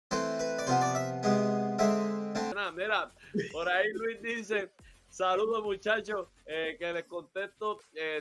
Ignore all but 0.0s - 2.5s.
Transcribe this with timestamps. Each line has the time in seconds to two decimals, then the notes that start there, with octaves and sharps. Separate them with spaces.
0.11 E3 A3 C4 C5
0.39 B4
0.59 D5
0.67 C3 F3 B3 C5
0.81 D5
0.95 E5
1.23 C3 G#3 B3
1.79 D3 G#3 C4 E5
2.35 D3 A3 C4